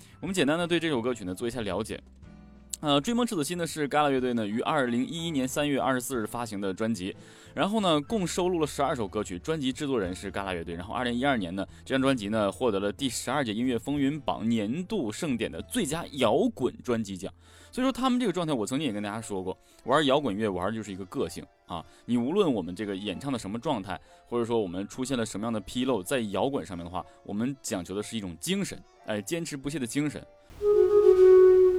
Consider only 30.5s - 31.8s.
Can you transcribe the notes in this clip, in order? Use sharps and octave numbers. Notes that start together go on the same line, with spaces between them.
G#4
F#4
G#4
F#4
F#4